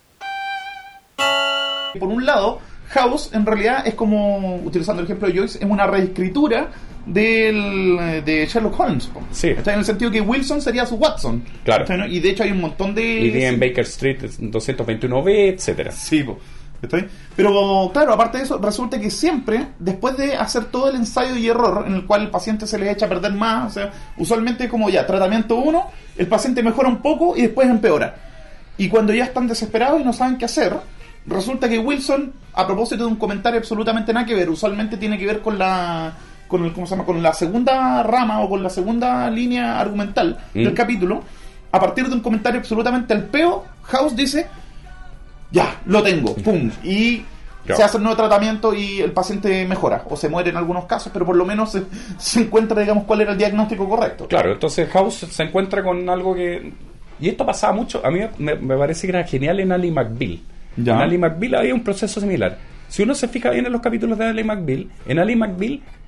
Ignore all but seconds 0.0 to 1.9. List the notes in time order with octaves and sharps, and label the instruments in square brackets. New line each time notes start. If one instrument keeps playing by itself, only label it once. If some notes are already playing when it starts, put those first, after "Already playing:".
[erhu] G5
[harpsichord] C#4 E5 A5 [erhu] F6 [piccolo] F#7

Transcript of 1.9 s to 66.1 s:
por un lado, House en realidad es como, utilizando el ejemplo de Joyce, es una reescritura del, de Sherlock Holmes. Sí. Está en el sentido que Wilson sería su Watson. Claro. Y de hecho hay un montón de... Y en Baker Street 221B, etcétera. Sí, po. ¿Cachai? Pero claro, aparte de eso, resulta que siempre, después de hacer todo el ensayo y error, en el cual el paciente se le echa a perder más, o sea, usualmente es como ya, tratamiento 1, el paciente mejora un poco y después empeora. Y cuando ya están desesperados y no saben qué hacer, resulta que Wilson, a propósito de un comentario absolutamente nada que ver, usualmente tiene que ver con la con el, ¿cómo se llama? con la segunda rama o con la segunda línea argumental del Mm. capítulo, a partir de un comentario absolutamente al peo, House dice, ya, lo tengo, pum, y se hace un nuevo tratamiento y el paciente mejora, o se muere en algunos casos, pero por lo menos se, se encuentra, digamos, cuál era el diagnóstico correcto. Claro, entonces House se encuentra con algo que... Y esto pasaba mucho, a mí me, me parece que era genial en Ali McBeal. Ya. En Ali McBeal había un proceso similar. Si uno se fija bien en los capítulos de Ali McBeal, en Ali McBeal